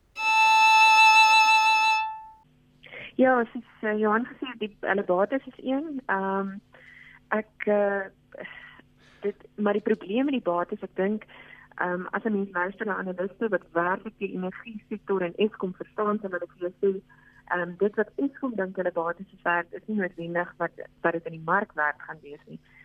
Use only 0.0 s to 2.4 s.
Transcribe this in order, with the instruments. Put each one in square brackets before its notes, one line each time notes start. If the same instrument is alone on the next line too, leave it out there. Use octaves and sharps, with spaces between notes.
[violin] A5 E6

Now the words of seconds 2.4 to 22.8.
Ja, soos uh, Johan gesê die hulle bates is een. Ehm um, ek uh, dit maar die probleem met die bates ek dink ehm um, as 'n mens luister na analiste wat werklik die energie sektor en Eskom verstaan, dan hulle vir jou sê ehm um, dit wat ons kom dink hulle bates is werd is nie noodwendig wat wat dit in die mark werd gaan wees nie.